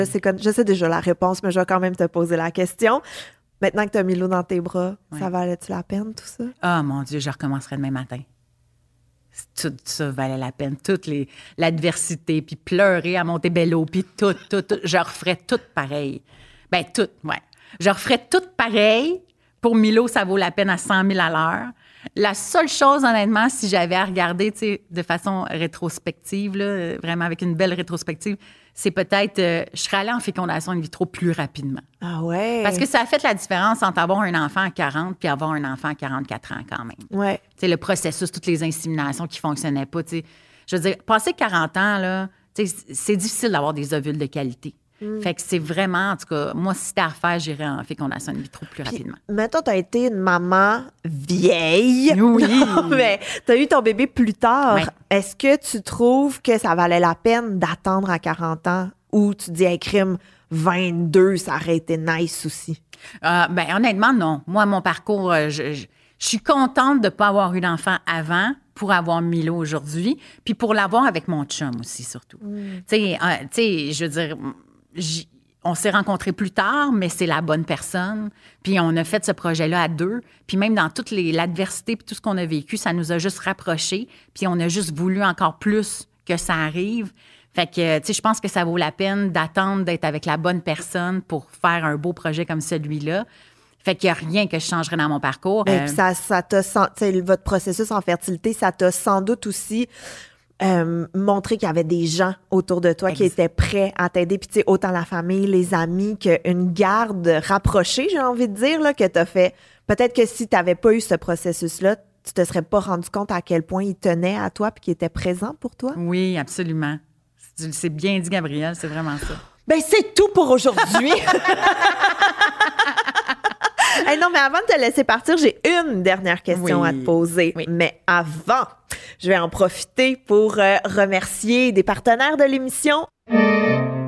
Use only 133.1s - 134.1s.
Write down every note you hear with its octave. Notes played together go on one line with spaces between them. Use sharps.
G#3 A#3 A4 D5 D#5
C3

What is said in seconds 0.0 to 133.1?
sais, que- je sais déjà la réponse, mais je vais quand même te poser la question. Maintenant que tu as Milo dans tes bras, ça valait-tu la peine, tout ça? Ah, mon Dieu, je recommencerai demain matin. Tout ça valait la peine. Toute l'adversité, puis pleurer à Montebello, puis tout, tout, tout. Je referais tout pareil. Ben, tout, ouais. Je referais tout pareil. Pour Milo, ça vaut la peine à 100 000 à l'heure. La seule chose, honnêtement, si j'avais à regarder, tu sais, de façon rétrospective, là, vraiment avec une belle rétrospective, c'est peut-être, euh, je serais allée en fécondation in vitro plus rapidement. Ah ouais? Parce que ça a fait la différence entre avoir un enfant à 40 puis avoir un enfant à 44 ans quand même. Ouais. Tu sais, le processus, toutes les inséminations qui fonctionnaient pas. tu sais. Je veux dire, passer 40 ans, là, c'est difficile d'avoir des ovules de qualité. Mm. Fait que c'est vraiment, en tout cas, moi, si c'était à j'irais en fécondation in vitro plus Puis, rapidement. mettons, tu as été une maman vieille. Oui. mais tu as eu ton bébé plus tard. Est-ce que tu trouves que ça valait la peine d'attendre à 40 ans ou tu dis, hey, crime, 22, ça aurait été nice aussi? Euh, ben, honnêtement, non. Moi, mon parcours, euh, je, je- je suis contente de ne pas avoir eu d'enfant avant pour avoir Milo aujourd'hui, puis pour l'avoir avec mon chum aussi, surtout. Tu sais, euh, je veux dire, on s'est rencontrés plus tard, mais c'est la bonne personne. Puis on a fait ce projet-là à deux. Puis même dans toute les- l'adversité puis tout ce qu'on a vécu, ça nous a juste rapprochés. Puis on a juste voulu encore plus que ça arrive. Fait que, tu sais, je pense que ça vaut la peine d'attendre d'être avec la bonne personne pour faire un beau projet comme celui-là. Fait qu'il n'y a rien que je changerais dans mon parcours. Et Euh, puis ça, ça t'a, sen- tu sais, votre processus en fertilité, ça t'a sans doute aussi euh, montré qu'il y avait des gens autour de toi qui étaient prêts à t'aider. Puis, tu sais, autant la famille, les amis, qu'une garde rapprochée, j'ai envie de dire, là, que t'as fait. Peut-être que si t'avais pas eu ce processus-là, tu te serais pas rendu compte à quel point il tenait à toi puis qu'il était présent pour toi? Oui, absolument. C'est c'est bien dit, Gabriel, c'est vraiment ça. Ben, c'est tout pour aujourd'hui. Hey, non, mais avant de te laisser partir, j'ai une dernière question Oui. à te poser. Oui. Mais avant, je vais en profiter pour euh, remercier des partenaires de l'émission.